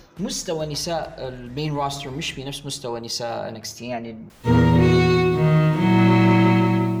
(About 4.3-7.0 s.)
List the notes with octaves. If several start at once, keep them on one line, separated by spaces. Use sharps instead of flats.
E2 A#2 A#4
F#4
D#3
A#2 F#3 E4